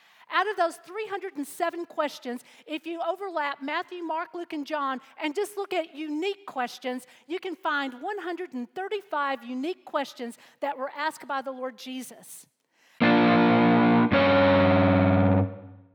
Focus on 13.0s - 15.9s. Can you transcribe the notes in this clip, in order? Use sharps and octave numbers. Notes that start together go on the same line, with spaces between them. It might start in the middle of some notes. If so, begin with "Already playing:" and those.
A#3 D4 F4
G2 C#4 C#5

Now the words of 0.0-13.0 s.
Out of those 307 questions, if you overlap Matthew, Mark, Luke, and John and just look at unique questions, you can find 135 unique questions that were asked by the Lord Jesus.